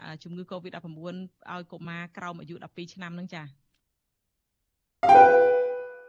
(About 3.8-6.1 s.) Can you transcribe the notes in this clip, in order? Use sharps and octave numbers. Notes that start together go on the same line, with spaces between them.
F5
G5
B4